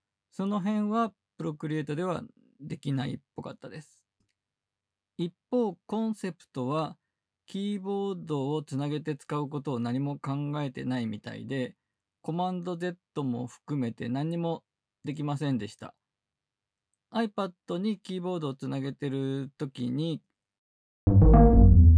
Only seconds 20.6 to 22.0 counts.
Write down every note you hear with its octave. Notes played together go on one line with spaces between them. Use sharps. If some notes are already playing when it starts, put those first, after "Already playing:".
G2
G#1 D#3
A#3
G#1 F#2
E2